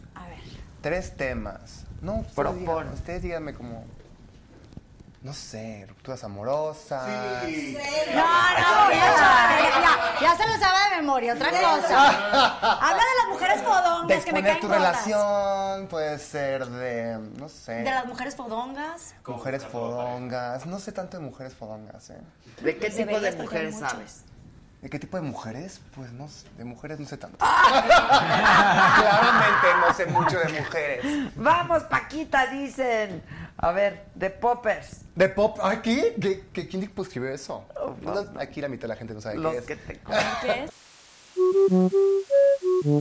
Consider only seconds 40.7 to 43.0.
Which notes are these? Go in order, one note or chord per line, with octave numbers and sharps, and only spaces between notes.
F#4
G4
F#3
G4
C#5
F#4
D3